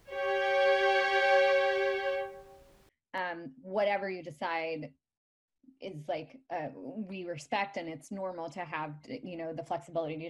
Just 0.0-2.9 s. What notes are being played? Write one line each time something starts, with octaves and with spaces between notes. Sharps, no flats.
G4 C#5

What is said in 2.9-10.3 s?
Um, whatever you decide is like uh, we respect and it's normal to have you know the flexibility to